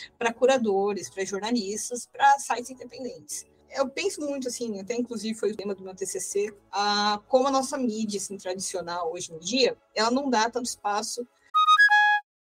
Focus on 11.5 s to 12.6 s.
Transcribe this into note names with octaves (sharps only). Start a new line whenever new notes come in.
D#6
D#6
G#6
G#5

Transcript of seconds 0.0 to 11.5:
para curadores, para jornalistas, para sites independentes. Eu penso muito assim, até inclusive foi o tema do meu TCC, a, como a nossa mídia assim, tradicional hoje em dia, ela não dá tanto espaço